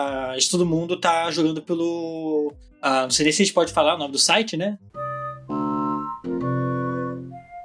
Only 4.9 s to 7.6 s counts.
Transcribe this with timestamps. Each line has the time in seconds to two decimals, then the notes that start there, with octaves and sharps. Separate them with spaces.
4.94 C2 D5 D#6
5.49 D2 A#5 C6 E6
6.24 D1 F2 D4 F4 A#4
6.40 C3 B4 D5 C#6
7.32 F5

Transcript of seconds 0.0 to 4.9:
que todo mundo tá jogando pelo. ah, não sei nem se a gente pode falar o nome do site, né?